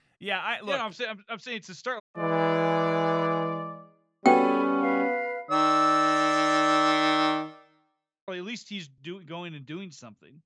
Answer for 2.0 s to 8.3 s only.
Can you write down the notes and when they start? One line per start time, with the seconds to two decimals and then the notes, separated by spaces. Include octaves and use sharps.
2.17 E3 G#3 D5
4.26 G3 B3 C#4 F#4 A4 G5 G#5 B5
4.80 B4 F5
5.51 D#3 D5 E6